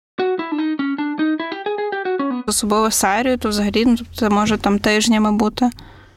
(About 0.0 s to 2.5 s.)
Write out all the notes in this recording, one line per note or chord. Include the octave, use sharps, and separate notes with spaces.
F#4
E4
D4
D#4
C#4
D4
D#4
E4
G4
G#4
G#4
G4
F#4
C#4
B3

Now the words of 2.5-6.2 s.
особливу серію, то взагалі ну, це може там тижнями бути.